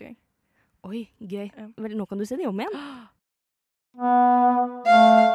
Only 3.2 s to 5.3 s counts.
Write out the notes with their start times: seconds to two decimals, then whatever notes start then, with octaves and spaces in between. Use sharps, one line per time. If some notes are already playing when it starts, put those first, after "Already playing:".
3.97 B3
4.86 A3 F5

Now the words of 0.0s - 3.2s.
gang. Oi, gøy. Ja. Vel, nå kan du se dem om igjen.